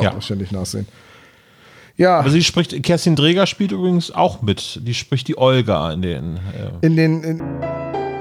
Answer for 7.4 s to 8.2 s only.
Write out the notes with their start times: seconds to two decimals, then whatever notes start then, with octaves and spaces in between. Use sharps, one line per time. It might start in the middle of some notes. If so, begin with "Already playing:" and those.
Already playing: E2 C#3 E3
7.62 E4 E5
7.94 G4 G5